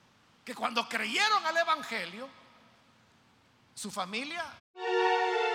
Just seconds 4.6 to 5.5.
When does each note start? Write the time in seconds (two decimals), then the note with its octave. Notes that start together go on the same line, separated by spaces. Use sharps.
4.74 F#4 A#4 F#5 A5 A#5
5.20 A4 F5 A5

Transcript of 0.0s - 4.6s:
Que cuando creyeron al Evangelio, su familia